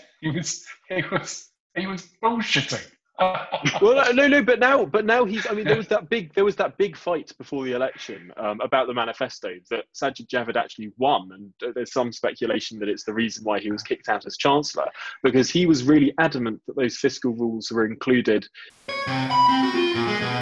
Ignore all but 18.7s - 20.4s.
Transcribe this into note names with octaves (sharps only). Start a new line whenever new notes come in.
C#5
C3
B5
C4
F#4
F4
A#2
G#3
B2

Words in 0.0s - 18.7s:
he was he was he was bullshitting. well, no, no, but now, but now he's. I mean, there was that big, there was that big fight before the election um, about the manifesto that Sajid Javid actually won, and there's some speculation that it's the reason why he was kicked out as chancellor because he was really adamant that those fiscal rules were included